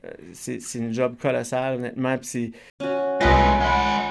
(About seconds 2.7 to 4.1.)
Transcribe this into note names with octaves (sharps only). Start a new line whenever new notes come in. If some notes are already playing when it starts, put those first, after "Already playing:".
C#4 F#4
C2 G#3 A3 F4 B4 D#5 F5 A#6
G#3 F#5 B5